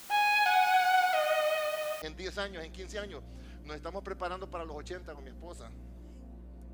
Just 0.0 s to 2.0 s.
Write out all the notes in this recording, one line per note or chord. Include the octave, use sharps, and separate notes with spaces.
G#5
F#5
D#5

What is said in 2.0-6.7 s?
en diez años, en quince años. Nos estamos preparando para los 80 con mi esposa.